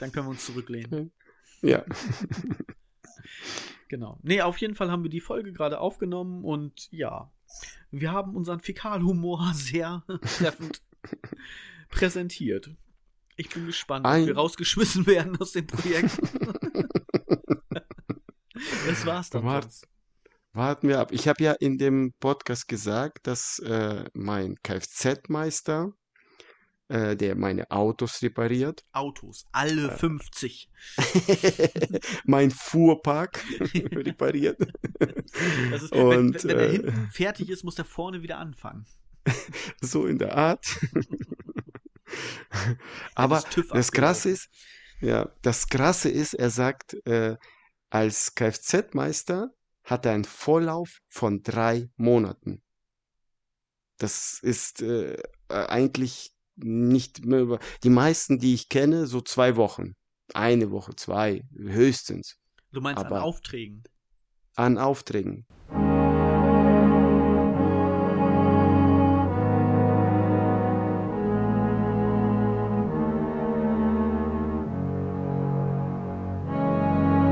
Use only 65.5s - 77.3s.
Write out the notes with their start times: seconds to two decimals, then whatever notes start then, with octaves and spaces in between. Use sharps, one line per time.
65.72 D#2 D#3 G#3 C#4
67.51 F#1 F#2 D#3 G#3 C#4
69.30 G#2 D#3 F#3 B3
71.09 A1 A2 G#3 B3
72.87 D#2 D#3 A3
74.66 F#1 F#2 C#3
76.45 F#1 F#2 E3 G#3 C#4